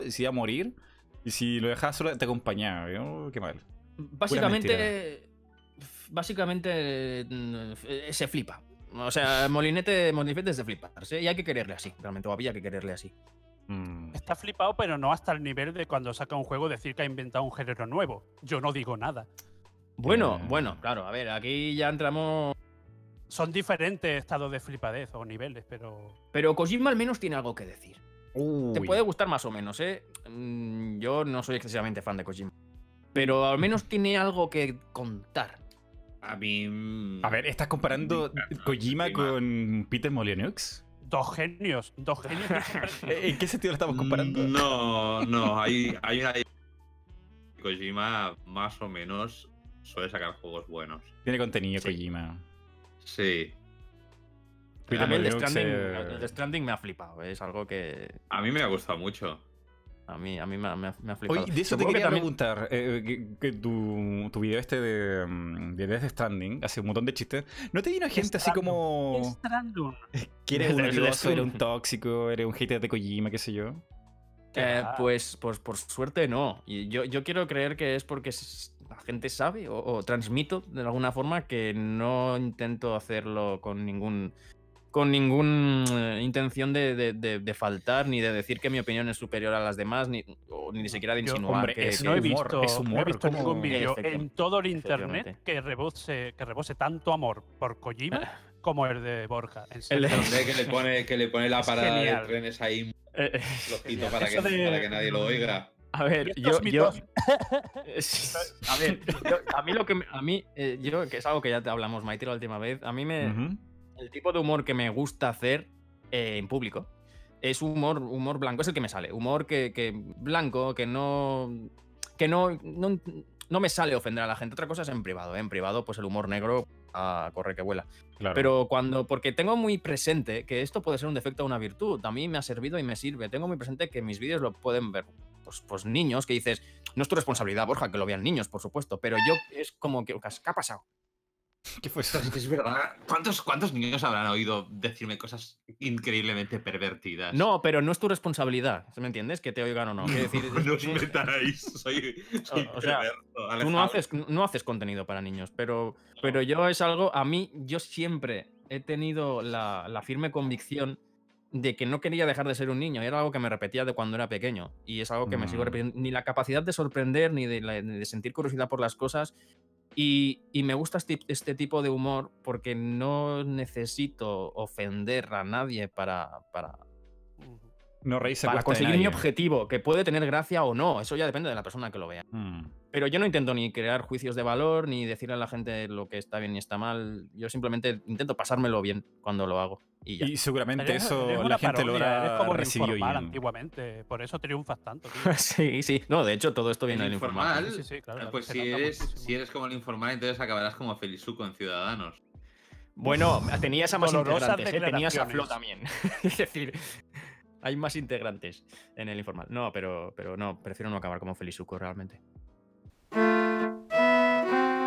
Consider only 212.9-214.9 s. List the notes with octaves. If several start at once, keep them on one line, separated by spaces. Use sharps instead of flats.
A3 F4
B3 E5
C4 F#4